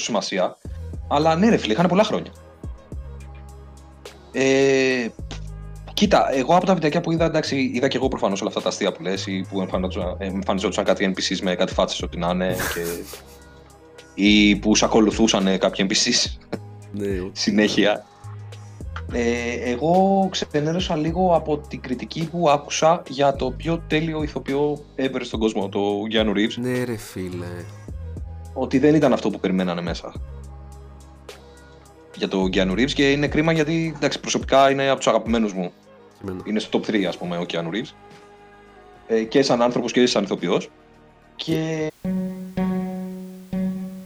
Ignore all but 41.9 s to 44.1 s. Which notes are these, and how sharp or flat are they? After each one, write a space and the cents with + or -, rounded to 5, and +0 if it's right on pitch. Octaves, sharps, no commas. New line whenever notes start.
F#3 +10
F#3 +5
F#3 +20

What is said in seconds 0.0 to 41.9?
σημασία. Αλλά ναι ρε φίλε, είχαν πολλά χρόνια. Ε, Κοίτα, εγώ από τα βιντεάκια που είδα, εντάξει, είδα και εγώ προφανώς όλα αυτά τα αστεία που λες ή που εμφανιζόντουσαν κάτι NPCs με κάτι φάτσες ό,τι να είναι και... ή που σε ακολουθούσαν κάποιοι NPCs ναι. συνέχεια. Ε, εγώ ξενέρωσα λίγο από την κριτική που άκουσα για το πιο τέλειο ηθοποιό ever στον κόσμο, το Γιάννου Ρίβς. Ναι ρε φίλε. Ότι δεν ήταν αυτό που περιμένανε μέσα για το Keanu Reeves και είναι κρίμα γιατί εντάξει, προσωπικά είναι από τους αγαπημένους μου είναι στο top 3, ας πούμε, ο Keanu Reeves. Ε, και σαν άνθρωπος και σαν ηθοποιός. Και...